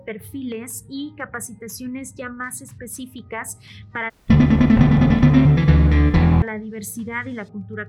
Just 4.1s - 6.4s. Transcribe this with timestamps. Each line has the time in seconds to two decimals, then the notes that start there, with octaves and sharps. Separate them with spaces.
4.29 E1 D2 D3 A3
4.40 B3
4.50 A3
4.60 B3
4.70 A3
4.76 E1 D2 D3 B3
4.91 A3
5.01 B3
5.10 A3
5.22 D2 D3 B3
5.34 C4
5.45 D3
5.57 E3
5.68 D2 D3 E3
5.91 D3
6.14 E1 E2 B2 E3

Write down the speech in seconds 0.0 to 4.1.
perfiles y capacitaciones ya más específicas para